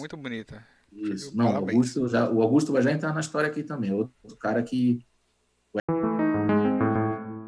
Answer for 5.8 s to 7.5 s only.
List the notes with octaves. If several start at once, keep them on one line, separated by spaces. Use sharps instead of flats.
E3
A3
D#4
G#2
G#3
C4
A2
A2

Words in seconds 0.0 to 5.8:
muito bonita. Isso. Não, o Augusto, já, o Augusto vai já entrar na história aqui também. Outro cara que o